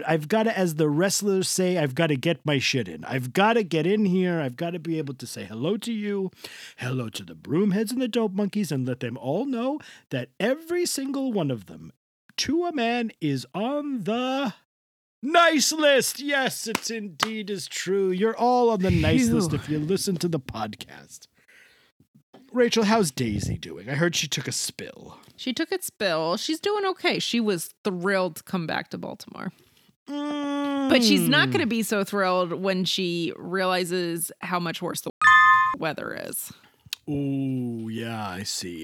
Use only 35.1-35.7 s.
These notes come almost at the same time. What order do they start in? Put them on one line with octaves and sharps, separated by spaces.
D#6 A6 C6